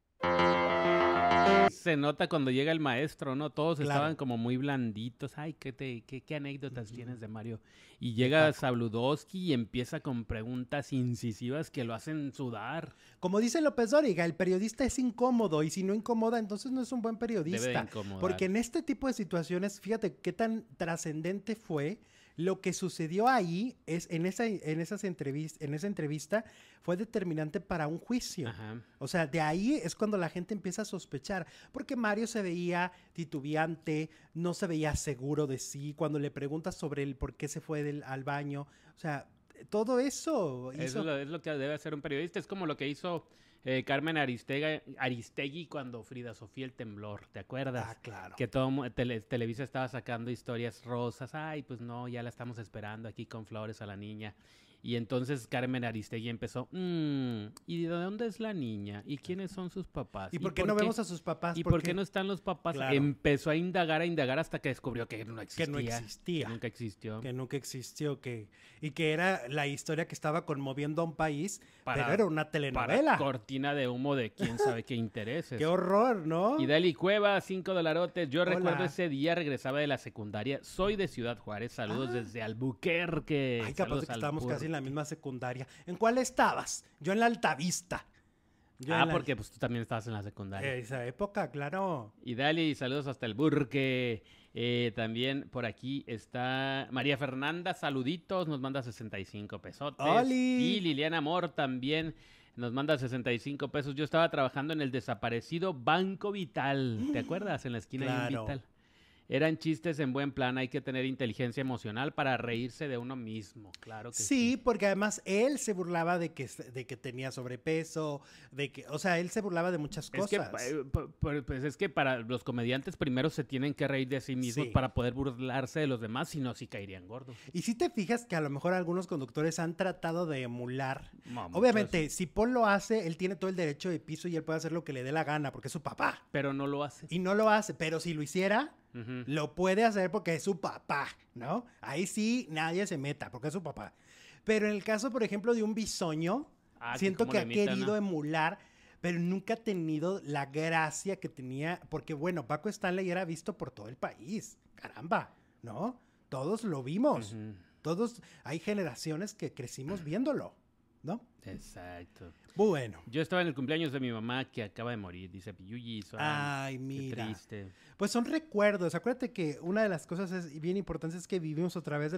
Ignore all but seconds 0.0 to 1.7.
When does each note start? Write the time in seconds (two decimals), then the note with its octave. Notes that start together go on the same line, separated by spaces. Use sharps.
0.23 F2 C5
0.39 F2
0.54 F2
0.69 F2 E5
0.85 F3
1.00 F2
1.15 F2 F5
1.31 F2
1.46 G3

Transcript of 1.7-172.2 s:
Se nota cuando llega el maestro, ¿no? Todos Claro. estaban como muy blanditos. Ay, ¿qué, te, qué, qué anécdotas tienes de Mario? Y llega Sabludowski y empieza con preguntas incisivas que lo hacen sudar. Como dice López Dóriga, el periodista es incómodo y si no incomoda, entonces no es un buen periodista. Debe de incomodar. Porque en este tipo de situaciones, fíjate qué tan trascendente fue lo que sucedió ahí es en esa en esas entrevistas en esa entrevista fue determinante para un juicio. Ajá. O sea, de ahí es cuando la gente empieza a sospechar, porque Mario se veía titubeante, no se veía seguro de sí, cuando le preguntas sobre el por qué se fue del, al baño, o sea, todo eso. Eso es lo, es lo que debe hacer un periodista. Es como lo que hizo eh, Carmen Aristega, Aristegui cuando Frida Sofía el temblor, ¿te acuerdas? Ah, claro. Que todo tele- Televisa estaba sacando historias rosas. Ay, pues no, ya la estamos esperando aquí con flores a la niña. Y entonces Carmen Aristegui empezó, "Mm, ¿y de dónde es la niña? ¿Y quiénes son sus papás? ¿Y por qué no vemos a sus papás? ¿Y ¿Por por qué? qué no están los papás? Claro. Empezó a indagar, a indagar hasta que descubrió que no existía. Que no existía. que nunca existió. que nunca existió, que y que era la historia que estaba conmoviendo a un país, Para- pero era una Para telenovela. cortina de humo de quién sabe qué intereses. Qué horror, ¿no? Y Dali Cueva, cinco dolarotes. Yo Hola. recuerdo ese día, regresaba de la secundaria. Soy de Ciudad Juárez. Saludos desde Albuquerque. Ah. Ay, capaz de que estábamos casi en la misma secundaria. ¿En cuál estabas? Yo en la Altavista. Yo Ah, la- porque pues tú también estabas en la secundaria. Esa época, claro. Y Dali, saludos hasta el Burque. Eh, también por aquí está María Fernanda, saluditos, nos manda 65 pesotes. ¡Oli! Y Liliana Amor también nos manda 65 pesos. Yo estaba trabajando en el desaparecido Banco Vital, ¿te acuerdas? En la esquina de Claro. un Vital. Eran chistes en buen plan, hay que tener inteligencia emocional para reírse de uno mismo, claro que sí. Sí, porque además él se burlaba de que, de que tenía sobrepeso, de que, o sea, él se burlaba de muchas Es que, cosas. eh, pues es que para los comediantes primero se tienen que reír de sí mismos Sí. para poder burlarse de los demás, si no, sí caerían gordos. Y si te fijas que a lo mejor algunos conductores han tratado de emular. No, Obviamente, si Paul lo hace, él tiene todo el derecho de piso y él puede hacer lo que le dé la gana, porque es su papá. Pero no lo hace. Y no lo hace, pero si lo hiciera, Lo puede hacer porque es su papá, ¿no? Ahí sí nadie se meta, porque es su papá. Pero en el caso, por ejemplo, de un bisoño, Ah, siento que ha querido ¿no? emular, pero nunca ha tenido la gracia que tenía, porque bueno, Paco Stanley era visto por todo el país, caramba, ¿no? Todos lo vimos, todos, hay generaciones que crecimos viéndolo, ¿no? Exacto. Bueno. Yo estaba en el cumpleaños de mi mamá que acaba de morir, dice Piyuyi. Ay, qué mira. triste. Pues son recuerdos. Acuérdate que una de las cosas es bien importantes es que vivimos a través de